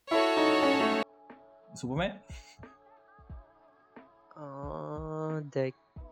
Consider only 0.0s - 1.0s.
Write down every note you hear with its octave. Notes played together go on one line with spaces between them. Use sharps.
E4 F#4 A4 C#5
D#4
C#4
A3